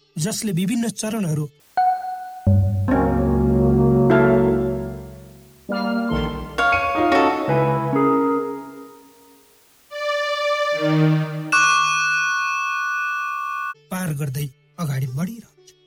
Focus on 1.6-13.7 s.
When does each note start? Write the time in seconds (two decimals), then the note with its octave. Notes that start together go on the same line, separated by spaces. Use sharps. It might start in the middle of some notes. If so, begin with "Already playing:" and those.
1.77 F#5
2.47 G2
2.88 C#2 F#3 A#3 C4 C#4
4.10 E4 A4 F5
5.69 G3 A#3 F6
6.09 A#1 D#3 A4 C6
6.58 C#5 F5
6.72 C#7 D#7
6.95 D#4 F4
7.12 C#4 D#4 F#4 A4
7.48 C#2 E4 B4 G#5
7.93 C#4 G#4 A#4
9.89 D5
10.72 D#3
11.52 C#6 D6 F#6 E7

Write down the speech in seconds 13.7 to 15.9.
पार गर्दै अगाडि बढिरहन्छ।